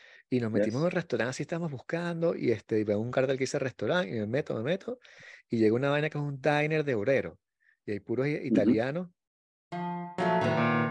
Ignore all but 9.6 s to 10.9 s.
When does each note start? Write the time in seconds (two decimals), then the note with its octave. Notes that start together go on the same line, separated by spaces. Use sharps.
9.72 F3
10.18 A#2 F3 F#3 A3
10.41 A2 C3 D#3 B3
10.57 A#2